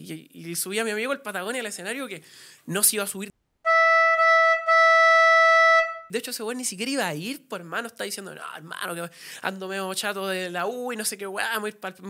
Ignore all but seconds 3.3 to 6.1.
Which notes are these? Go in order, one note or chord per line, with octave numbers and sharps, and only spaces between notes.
E5
E5
E5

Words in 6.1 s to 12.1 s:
De hecho, ese weón ni siquiera iba a ir, por hermano. Está diciendo, no, hermano, que ando medio chato de la U y no sé qué weá, muy para